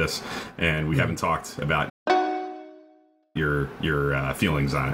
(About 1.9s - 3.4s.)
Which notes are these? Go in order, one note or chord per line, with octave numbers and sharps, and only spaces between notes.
D#4 F#4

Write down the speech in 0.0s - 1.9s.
this, and we haven't talked about